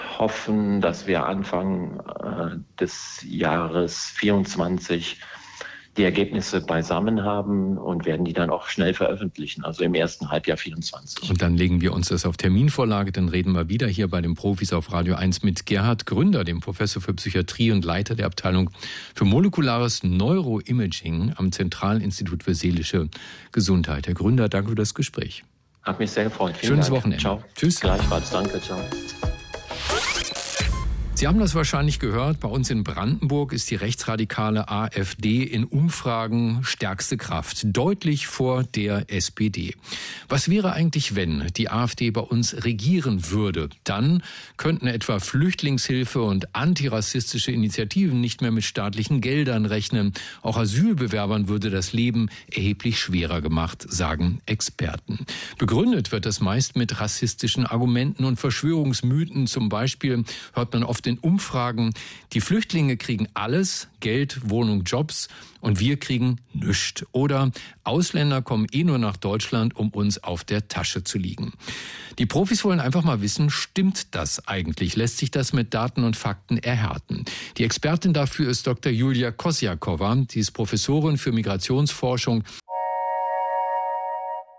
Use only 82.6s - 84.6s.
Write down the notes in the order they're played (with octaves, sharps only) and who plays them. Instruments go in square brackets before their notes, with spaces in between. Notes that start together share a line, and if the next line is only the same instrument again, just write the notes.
[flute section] C#5 D#5 F#5 A#5